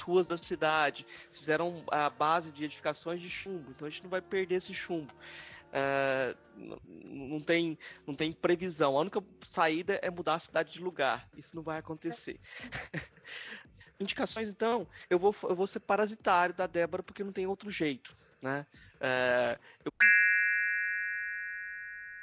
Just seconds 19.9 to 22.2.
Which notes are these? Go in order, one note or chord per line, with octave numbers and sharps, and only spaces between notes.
F#6 G#6 A#6 C7 D7 E7